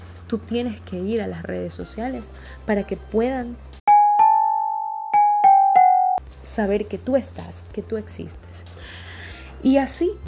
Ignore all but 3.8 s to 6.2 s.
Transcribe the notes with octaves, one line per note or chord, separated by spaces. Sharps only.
G#5
A5
G#5
G5
F#5